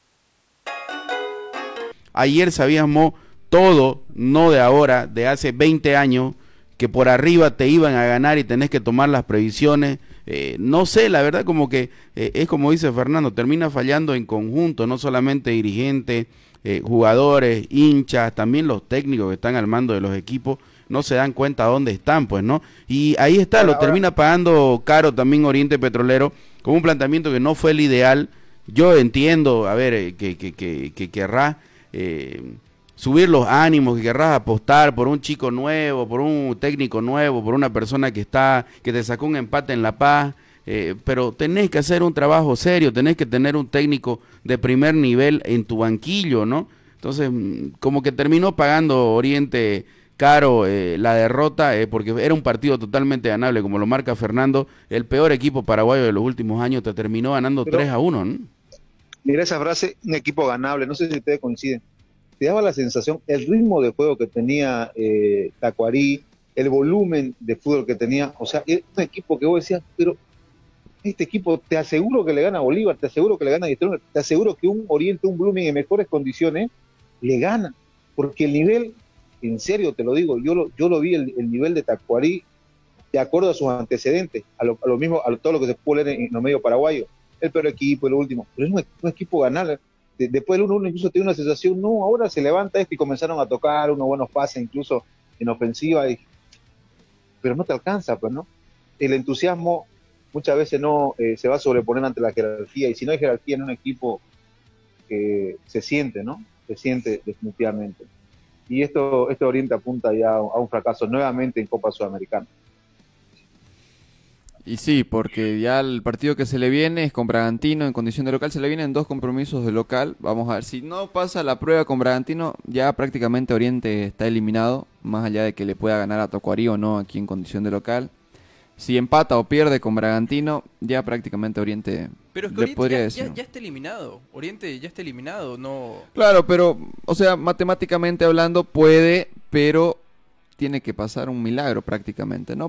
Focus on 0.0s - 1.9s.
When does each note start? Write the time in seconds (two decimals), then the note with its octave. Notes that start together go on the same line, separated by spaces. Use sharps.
0.66 C#5 D#5 F5 G#5
0.89 D4 F#4 F#5
1.09 G#4 B4 F#5
1.53 C4 D4 F#4 G#4
1.76 A#3 F4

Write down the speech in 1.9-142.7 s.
Ayer sabíamos todo, no de ahora, de hace 20 años, que por arriba te iban a ganar y tenés que tomar las previsiones. Eh, no sé, la verdad como que eh, es como dice Fernando, termina fallando en conjunto, no solamente dirigentes, eh, jugadores, hinchas, también los técnicos que están al mando de los equipos no se dan cuenta dónde están, pues, ¿no? Y ahí está, lo termina pagando caro también Oriente Petrolero, con un planteamiento que no fue el ideal. Yo entiendo, a ver, que, que, que, que querrá subir los ánimos, que querrás apostar por un chico nuevo, por un técnico nuevo, por una persona que está, que te sacó un empate en La Paz, eh, pero tenés que hacer un trabajo serio, tenés que tener un técnico de primer nivel en tu banquillo, ¿no? Entonces, mm, como que terminó pagando Oriente caro eh, la derrota, eh, porque era un partido totalmente ganable, como lo marca Fernando, el peor equipo paraguayo de los últimos años te terminó ganando 3 a 1, ¿no? Mira esa frase, un equipo ganable, no sé si ustedes coinciden te daba la sensación, el ritmo de juego que tenía eh, Tacuarí, el volumen de fútbol que tenía. O sea, es un equipo que vos decías, pero este equipo te aseguro que le gana a Bolívar, te aseguro que le gana a te aseguro que un Oriente, un Blooming en mejores condiciones, le gana. Porque el nivel, en serio te lo digo, yo lo, yo lo vi, el, nivel de Tacuarí, de acuerdo a sus antecedentes, a lo, mismo, a todo lo que se puede leer en, los medios paraguayos, el peor equipo, el último, pero es un, equipo ganar. después del 1-1 incluso tiene una sensación, no, ahora se levanta este y comenzaron a tocar unos buenos pases, incluso en ofensiva, pero no te alcanza, pues, ¿no? El entusiasmo muchas veces no eh, se va a sobreponer ante la jerarquía, y si no hay jerarquía en un equipo, que se siente, ¿no? Se siente definitivamente. Y esto, esto orienta apunta ya a un fracaso nuevamente en Copa Sudamericana. Y sí, porque ya el partido que se le viene es con Bragantino en condición de local, se le vienen dos compromisos de local. Vamos a ver, si no pasa la prueba con Bragantino, ya prácticamente Oriente está eliminado, más allá de que le pueda ganar a Tocuarí o no aquí en condición de local. Si empata o pierde con Bragantino, ya prácticamente Oriente pero es que Oriente ya, ya, está eliminado. Oriente ya está eliminado, no. Claro, pero, o sea, matemáticamente hablando puede, pero tiene que pasar un milagro prácticamente, ¿no?